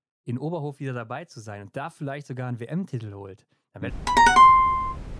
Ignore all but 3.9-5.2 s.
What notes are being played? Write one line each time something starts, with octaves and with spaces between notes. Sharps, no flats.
B5
A#5
F#5
C6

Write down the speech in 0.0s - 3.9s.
in Oberhof wieder dabei zu sein und da vielleicht sogar einen WM-Titel holt, dann wäre